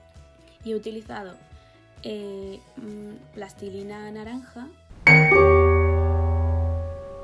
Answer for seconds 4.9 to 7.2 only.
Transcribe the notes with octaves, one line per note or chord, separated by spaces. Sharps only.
D#3 C#7
E2 G4 C#5